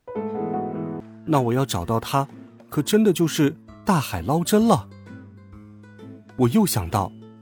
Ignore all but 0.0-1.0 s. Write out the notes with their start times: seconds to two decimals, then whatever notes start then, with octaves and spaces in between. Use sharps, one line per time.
0.08 B4
0.15 G#2 A3 A4
0.35 E3 G#3 B3
0.53 G#2 F#4
0.72 E3 G#3 B3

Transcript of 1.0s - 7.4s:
那我要找到他，可真的就是大海捞针了。我又想到，